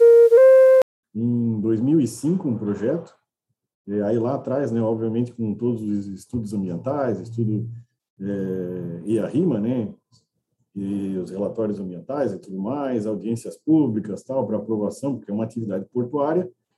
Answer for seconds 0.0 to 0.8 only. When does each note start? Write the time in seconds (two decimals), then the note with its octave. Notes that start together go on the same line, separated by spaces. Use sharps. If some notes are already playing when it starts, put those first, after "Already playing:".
Already playing: A#4
0.31 A#4
0.37 C5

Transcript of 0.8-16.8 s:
em 2005, um projeto. Aí lá atrás, né, obviamente com todos os estudos ambientais, estudo é, e a RIMA, né, e os relatórios ambientais e tudo mais, audiências públicas, tal, para aprovação, porque é uma atividade portuária.